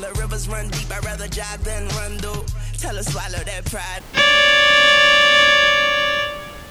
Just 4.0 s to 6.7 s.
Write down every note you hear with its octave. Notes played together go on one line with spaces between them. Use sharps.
C#5 D5